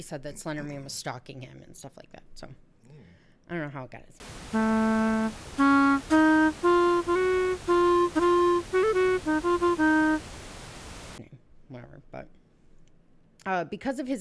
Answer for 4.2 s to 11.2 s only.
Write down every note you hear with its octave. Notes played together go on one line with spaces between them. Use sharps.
A3
C#4
D#4
F4
F4
F#4
F4
D#4
F4
F#4
A4
F#4
D#4
F4
F4
D#4